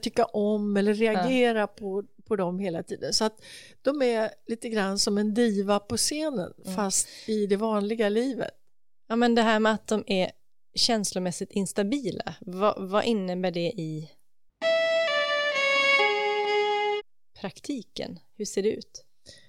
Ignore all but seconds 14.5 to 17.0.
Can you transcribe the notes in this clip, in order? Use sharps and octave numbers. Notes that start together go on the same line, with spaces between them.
E5
D5
C#5
G#4
G#4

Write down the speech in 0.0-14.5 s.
tycka om eller reagera på, på dem hela tiden. Så att de är lite grann som en diva på scenen fast i det vanliga livet. ja, men det här med att de är känslomässigt instabila, vad, vad innebär det i